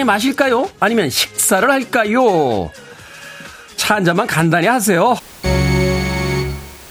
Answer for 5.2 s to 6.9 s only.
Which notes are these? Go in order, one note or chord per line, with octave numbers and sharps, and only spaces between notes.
C#2 F#3 C#7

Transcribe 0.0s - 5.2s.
마실까요? 아니면 식사를 할까요? 차한 잔만 간단히 하세요.